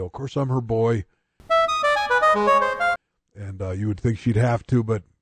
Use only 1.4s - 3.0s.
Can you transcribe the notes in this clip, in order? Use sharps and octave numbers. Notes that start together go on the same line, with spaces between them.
E5
D#6
D5
G#5
B4
D#5
G#3
C#5
C5
F5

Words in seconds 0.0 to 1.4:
Of course, I'm her boy,